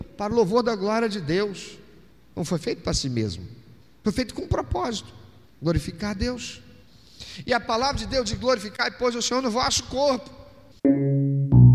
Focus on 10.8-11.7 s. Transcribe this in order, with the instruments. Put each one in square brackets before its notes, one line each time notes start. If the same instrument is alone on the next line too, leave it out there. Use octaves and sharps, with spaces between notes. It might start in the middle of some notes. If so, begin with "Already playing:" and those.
[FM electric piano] C#3
B1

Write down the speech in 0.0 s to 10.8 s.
para o louvor da glória de Deus. Não foi feito para si mesmo. Foi feito com um propósito: glorificar a Deus. E a palavra de Deus diz: glorificar, pois o Senhor no vosso corpo.